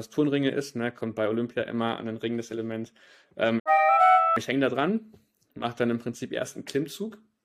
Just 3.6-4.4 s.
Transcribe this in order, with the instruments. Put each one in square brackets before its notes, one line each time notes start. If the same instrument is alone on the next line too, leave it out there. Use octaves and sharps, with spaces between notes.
[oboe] D#5 [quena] G5
[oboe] D#5
E5
[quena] F#5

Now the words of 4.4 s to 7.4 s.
ich hänge da dran, mache dann im Prinzip erst einen Klimmzug